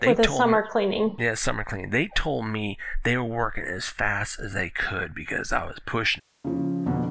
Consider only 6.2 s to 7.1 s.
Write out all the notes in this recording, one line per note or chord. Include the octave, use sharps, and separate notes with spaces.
C#3 F3
F2 B2 D3